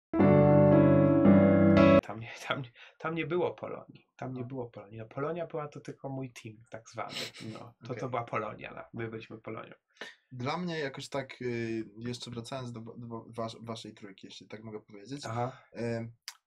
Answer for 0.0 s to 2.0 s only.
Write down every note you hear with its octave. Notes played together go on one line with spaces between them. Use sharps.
E4
G2 D3 D4 F#4
C#4 E4
G2 E3
C#4 E4